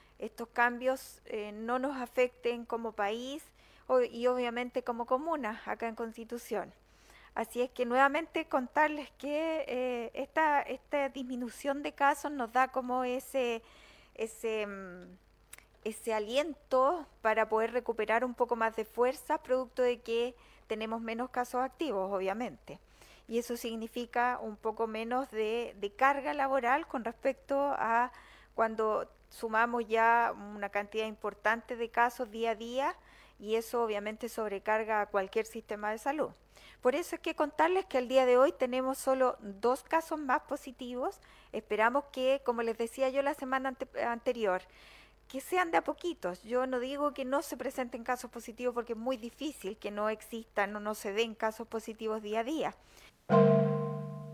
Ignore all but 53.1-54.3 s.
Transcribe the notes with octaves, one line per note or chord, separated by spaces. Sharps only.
D3 G3 A3 A#4 E5 C6